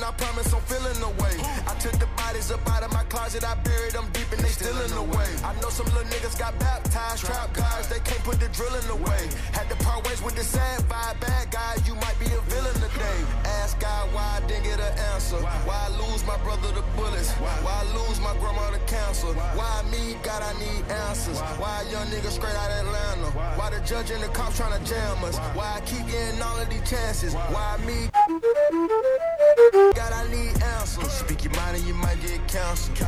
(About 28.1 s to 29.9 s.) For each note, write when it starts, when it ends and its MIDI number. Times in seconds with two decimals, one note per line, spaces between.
28.14 28.24 80
28.28 28.37 64
28.42 28.51 70
28.54 28.68 74
28.71 28.85 64
28.89 29.00 69
29.02 29.19 72
29.19 29.36 76
29.38 29.52 74
29.56 29.67 70
29.73 29.89 67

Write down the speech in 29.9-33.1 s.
God, I need answers. Speak your mind and you might get canceled.